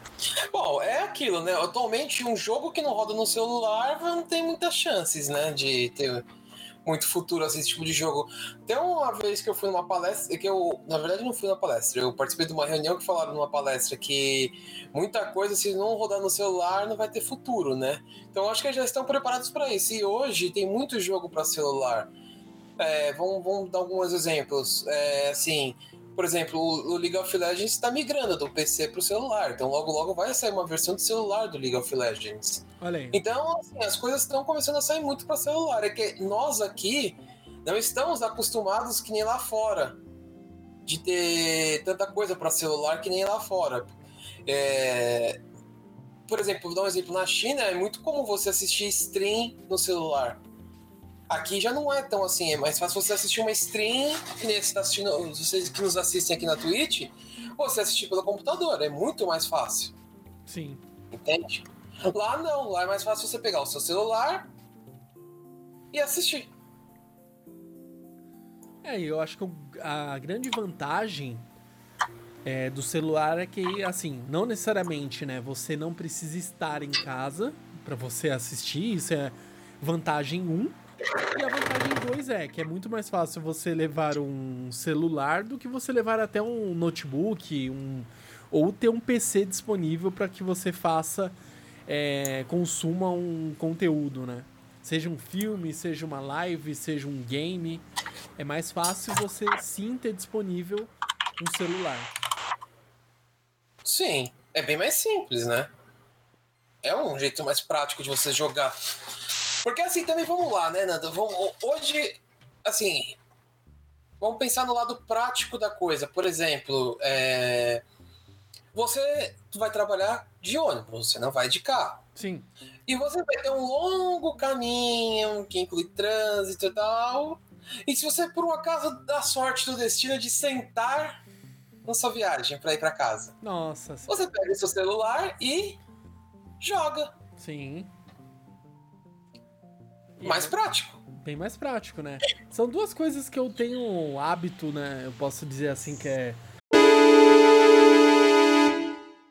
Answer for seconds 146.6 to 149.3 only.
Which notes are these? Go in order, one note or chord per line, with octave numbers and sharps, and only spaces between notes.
D4 E4 G#4 A4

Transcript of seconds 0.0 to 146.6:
Bom, é aquilo, né? Atualmente, um jogo que não roda no celular não tem muitas chances, né? De ter muito futuro assim, esse tipo de jogo. Tem uma vez que eu fui numa palestra, que eu, na verdade, não fui na palestra, eu participei de uma reunião que falaram numa palestra que muita coisa, se não rodar no celular, não vai ter futuro, né? Então acho que já estão preparados para isso. E hoje tem muito jogo para celular. É, vamos, vamos dar alguns exemplos. É, assim, por exemplo, o, League of Legends está migrando do PC para o celular. Então, logo, logo vai sair uma versão de celular do League of Legends. Olha aí. Então, assim, as coisas estão começando a sair muito para celular. É que nós aqui não estamos acostumados que nem lá fora de ter tanta coisa para celular que nem lá fora. É... Por exemplo, vou dar um exemplo. Na China é muito comum você assistir stream no celular. Aqui já não é tão assim, é mais fácil você assistir uma stream, que nem você tá assistindo, vocês que nos assistem aqui na Twitch, você assistir pelo computador, é muito mais fácil. Sim. Entende? Lá não, lá é mais fácil você pegar o seu celular e assistir. É, eu acho que a grande vantagem é, do celular é que, assim, não necessariamente, né? Você não precisa estar em casa para você assistir, isso é vantagem 1. Um. E a vantagem 2 é que é muito mais fácil você levar um celular do que você levar até um notebook, um, ou ter um PC disponível para que você faça, é, consuma um conteúdo, né? Seja um filme, seja uma live, seja um game. É mais fácil você sim ter disponível um celular. Sim, é bem mais simples, né? É um jeito mais prático de você jogar porque assim, também vamos lá, né, Nando? Vamos, hoje, assim, vamos pensar no lado prático da coisa. Por exemplo, é, você vai trabalhar de ônibus, você não vai de carro. Sim. E você vai ter um longo caminho que inclui trânsito e tal. E se você, por um acaso, dá sorte do destino de sentar na sua viagem para ir para casa. Nossa. Você pega o seu celular e joga. Sim mais prático. Bem mais prático, né? São duas coisas que eu tenho hábito, né? Eu posso dizer assim que é,